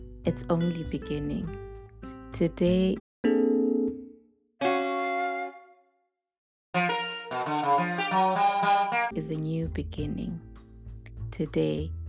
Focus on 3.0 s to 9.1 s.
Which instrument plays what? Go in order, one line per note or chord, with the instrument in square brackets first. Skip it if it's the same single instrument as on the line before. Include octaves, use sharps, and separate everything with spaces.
[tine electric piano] A#3 C4 D4 G#4 A4
[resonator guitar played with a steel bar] C#4 F#4 [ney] F5
[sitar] F3
A#4
B2
D3
C#3
F3
G4
F#3
G3
G3
A#3